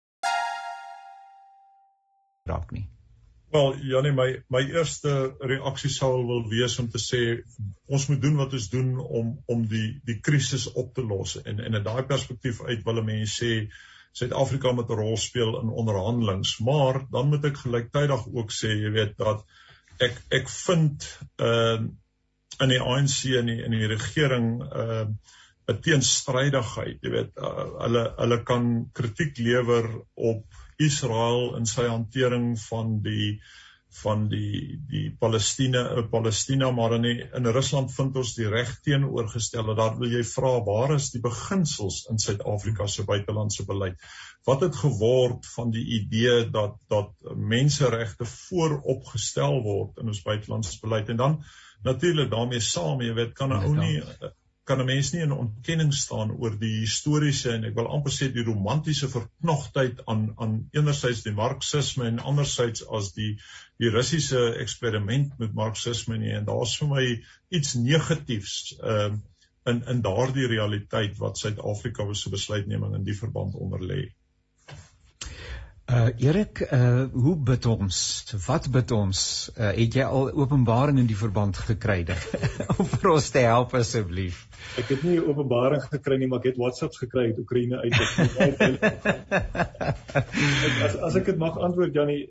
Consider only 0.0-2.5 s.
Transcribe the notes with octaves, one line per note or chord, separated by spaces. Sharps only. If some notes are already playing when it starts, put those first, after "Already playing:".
F5 G5 G#5 A#5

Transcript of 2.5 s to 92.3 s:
raak nie? Wel, Janie, my my eerste reaksie sou wil wees om te sê ons moet doen wat ons doen om om die die krisis op te los en en in daai perspektief uit wil mense sê Suid-Afrika moet 'n rol speel in onderhandelinge, maar dan moet ek gelyktydig ook sê, jy weet dat ek ek vind uh in die ANC in, in die regering uh 'n teenstrydigheid, jy weet, uh, hulle hulle kan kritiek lewer op Israel in sy hantering van die uh van die die Palestina uh, Palestina maar in die, in Rusland vind ons die reg teenoorgestelde. Daar wil jy vra waar is die beginsels in Suid-Afrika se buitelandse beleid? Wat het geword van die idee dat dat menseregte vooropgestel word in ons buitelandse beleid? En dan natuurlik daarmee saam jy weet kan 'n ou nie kan 'n mens nie in ontkenning staan oor die historiese en ek wil amper sê die romantiese verknogtheid aan aan enerzijds die marxisme en anderzijds as die die russiese eksperiment met marxisme nie en daar's vir my iets negatiefs um, in in daardie realiteit wat Suid-Afrika se besluitneming in die verband onder lê. Uh Erik, uh hoe bid ons? Wat bid ons? Uh het jy al openbaring in die verband gekry om vir ons te help asseblief? Ek het nie openbaring gekry nie, maar ek het WhatsApps gekry uit Oekraïne uit. as as ek dit mag antwoord Janie,